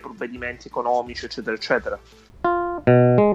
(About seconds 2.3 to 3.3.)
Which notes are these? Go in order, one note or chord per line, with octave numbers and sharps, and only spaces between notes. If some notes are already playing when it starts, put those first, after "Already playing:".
F4
B2
G#3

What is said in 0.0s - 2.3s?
provvedimenti economici, eccetera, eccetera.